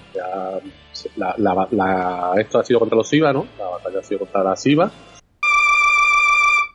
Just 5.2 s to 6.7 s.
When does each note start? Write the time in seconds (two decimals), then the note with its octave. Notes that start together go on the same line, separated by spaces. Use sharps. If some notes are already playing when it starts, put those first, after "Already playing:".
5.43 D6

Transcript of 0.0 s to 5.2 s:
Ya, la, la- la- esto ha sido contra los Siva, ¿no? La batalla ha sido contra la Siva.